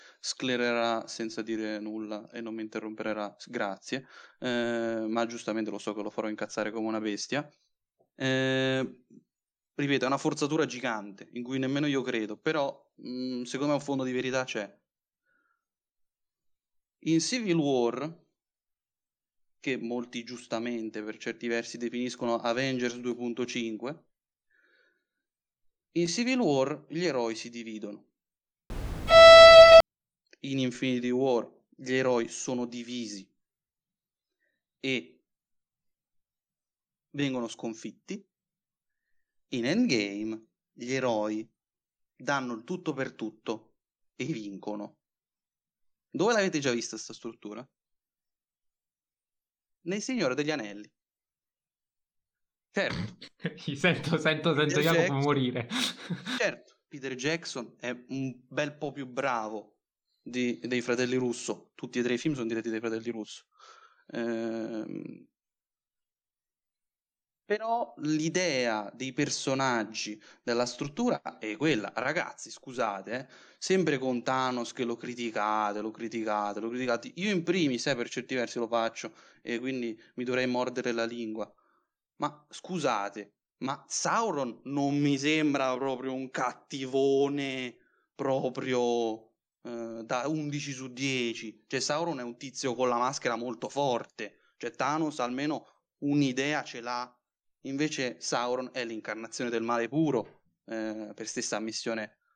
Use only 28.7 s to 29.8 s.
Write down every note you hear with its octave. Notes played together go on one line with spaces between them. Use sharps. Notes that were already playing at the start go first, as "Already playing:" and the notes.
E5